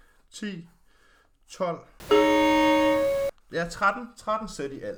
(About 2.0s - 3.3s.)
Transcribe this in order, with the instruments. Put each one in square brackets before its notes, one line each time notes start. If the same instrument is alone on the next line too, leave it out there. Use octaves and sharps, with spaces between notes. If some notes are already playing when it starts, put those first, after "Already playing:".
[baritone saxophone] D#4 [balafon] G#4 [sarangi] C#5